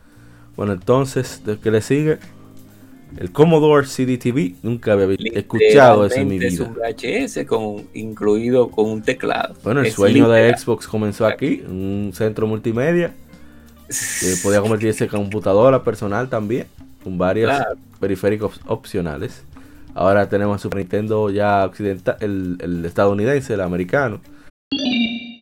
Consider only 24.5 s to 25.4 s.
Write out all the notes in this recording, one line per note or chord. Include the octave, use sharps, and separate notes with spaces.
C#4
D5
B3
A#3